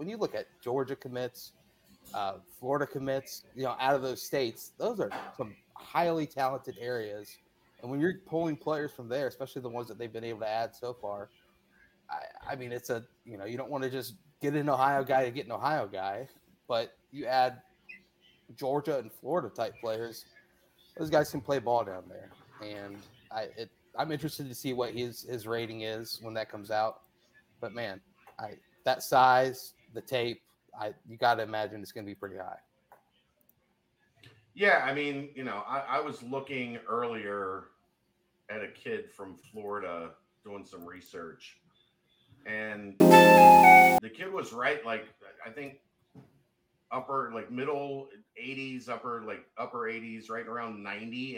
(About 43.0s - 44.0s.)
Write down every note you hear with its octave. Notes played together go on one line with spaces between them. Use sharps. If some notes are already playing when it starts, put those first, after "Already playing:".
Already playing: F3 G#3 C4 D#4 G4
A5
G#5
F#5